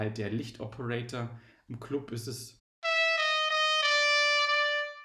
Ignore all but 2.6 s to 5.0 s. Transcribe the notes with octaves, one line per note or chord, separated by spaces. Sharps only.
E5
D#5
D#5
D5
D5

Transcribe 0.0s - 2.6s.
halt der Lichtoperator. Im Club ist es,